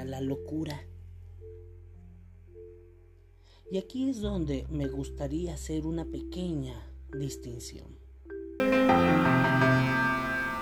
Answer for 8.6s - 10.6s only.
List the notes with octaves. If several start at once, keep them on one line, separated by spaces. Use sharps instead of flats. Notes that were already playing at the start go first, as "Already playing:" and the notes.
Already playing: G#3 C4
C4
F2 G5
D#3
C3
C3
C3